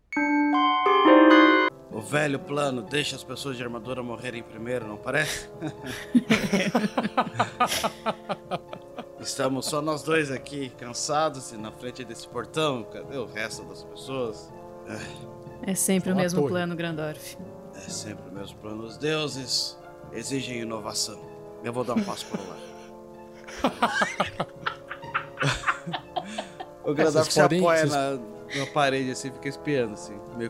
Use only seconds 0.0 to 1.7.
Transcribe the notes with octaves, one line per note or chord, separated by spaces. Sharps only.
D4 C#7
F#5 C6
G4 G#4 C6
D#4 E4 F#4 G#4 C5 D5
B5 C6 D#6 F#6 G#6 C7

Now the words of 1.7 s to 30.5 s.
O velho plano, deixa as pessoas de armadura morrerem primeiro, não parece? Estamos só nós dois aqui, cansados e na frente desse portão. Cadê o resto das pessoas? É sempre o mesmo plano, Grandorf. É sempre o mesmo plano. Os deuses exigem inovação. Eu vou dar um passo para lá. o Grandorf vocês se podem- apoia vocês- na, na parede assim, fica espiando assim, meio